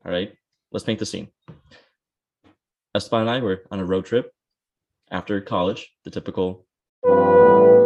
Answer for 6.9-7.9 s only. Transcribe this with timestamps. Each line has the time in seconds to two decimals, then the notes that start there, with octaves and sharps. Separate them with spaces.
7.04 G2 F3 C4 B4
7.39 A1 A2 G3 B3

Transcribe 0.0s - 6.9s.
All right, let's paint the scene. Esteban and I were on a road trip after college, the typical